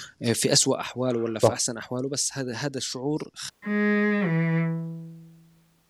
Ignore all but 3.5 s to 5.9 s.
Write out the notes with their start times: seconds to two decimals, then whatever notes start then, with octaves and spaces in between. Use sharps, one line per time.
3.67 G#3
4.25 E3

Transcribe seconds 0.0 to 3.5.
آه، في أسوأ أحواله ولا في أحسن أحواله. بس هذا هذا الشعور